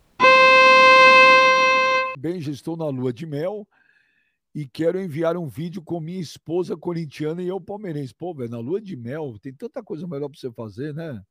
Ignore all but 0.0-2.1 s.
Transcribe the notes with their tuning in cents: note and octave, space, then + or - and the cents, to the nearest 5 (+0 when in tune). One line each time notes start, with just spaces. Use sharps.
C5 -5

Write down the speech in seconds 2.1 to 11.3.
Bem, já estou na lua de mel e quero enviar um vídeo com minha esposa corintiana e eu palmeirense. Pô, velho, na lua de mel tem tanta coisa melhor para você fazer, né?